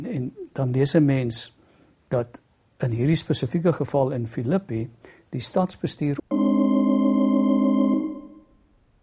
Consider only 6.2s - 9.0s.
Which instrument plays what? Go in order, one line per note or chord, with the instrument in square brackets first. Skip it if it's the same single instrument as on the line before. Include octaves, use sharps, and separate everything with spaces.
[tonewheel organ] G#3 C4 D4 D#4 C#5 C6